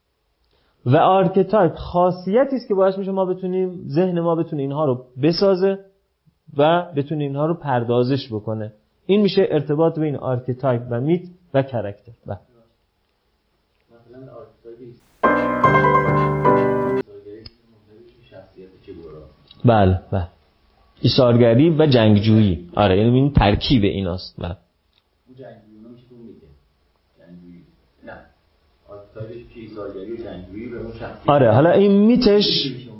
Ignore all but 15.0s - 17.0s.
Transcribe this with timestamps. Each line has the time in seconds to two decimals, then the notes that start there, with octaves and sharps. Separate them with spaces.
15.23 B1 B2 B3 D4 C5 C6
15.64 D2 D3 G3 C5 C6
15.74 C5 C6
15.84 B4 B5
15.94 C5 C6
16.05 D2 D3 G3 D4
16.44 B2 G3 D4 B4 B5
16.85 C3 G3